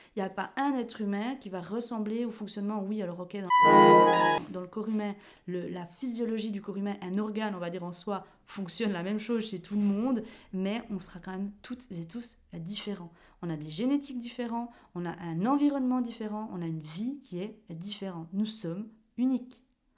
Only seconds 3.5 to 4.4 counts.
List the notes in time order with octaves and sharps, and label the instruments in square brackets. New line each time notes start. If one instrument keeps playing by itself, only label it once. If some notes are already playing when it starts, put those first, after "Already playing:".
Already playing: [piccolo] B5
[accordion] F2 D#3 G#3
[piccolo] G#5
A#5
G#5